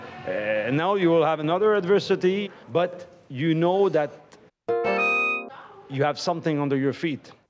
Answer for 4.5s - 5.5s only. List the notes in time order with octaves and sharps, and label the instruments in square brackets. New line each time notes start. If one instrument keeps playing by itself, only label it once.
[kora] F4 [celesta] A#4
[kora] G3 A#3 C4 [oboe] A4
[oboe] D#6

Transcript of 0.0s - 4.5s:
Uh, now you will have another adversity, but you know that